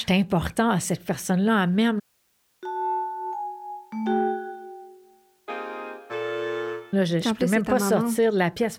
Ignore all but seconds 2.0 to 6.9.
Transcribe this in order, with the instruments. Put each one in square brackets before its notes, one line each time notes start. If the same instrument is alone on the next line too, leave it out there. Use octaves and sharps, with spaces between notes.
[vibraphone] F#4 A5
G#5
A3
F#4 G#4 G5
[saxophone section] A#3 C4 D#4 F4 G4 G#4
A#2 A4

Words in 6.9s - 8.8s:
Là, je ne peux même pas sortir de la pièce.